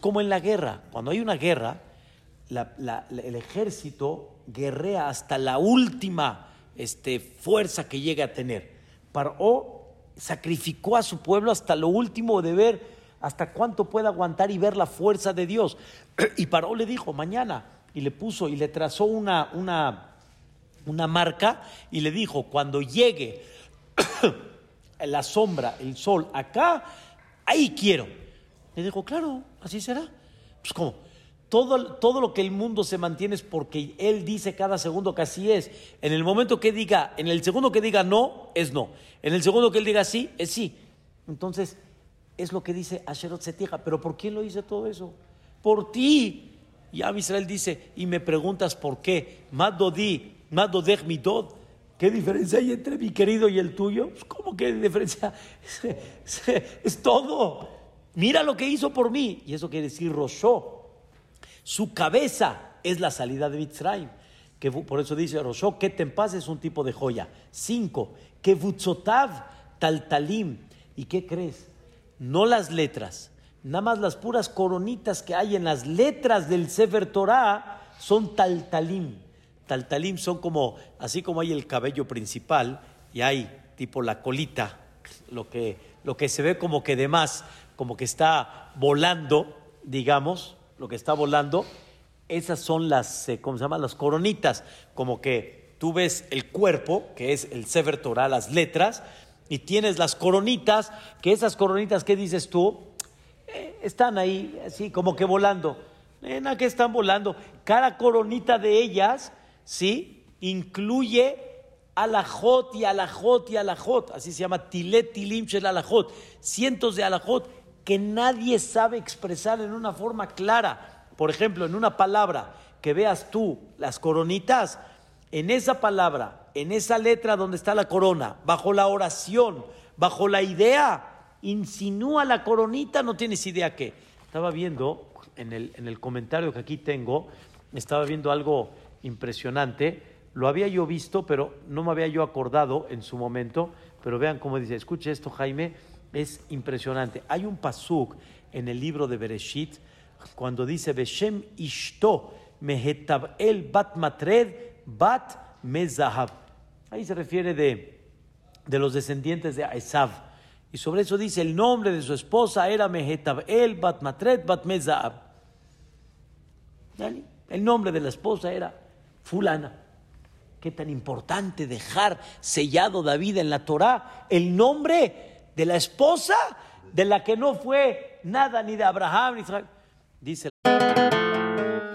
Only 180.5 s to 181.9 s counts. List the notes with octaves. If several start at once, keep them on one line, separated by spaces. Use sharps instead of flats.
G#3 B3
B3
A2
B3
F3 A3
A2
G#3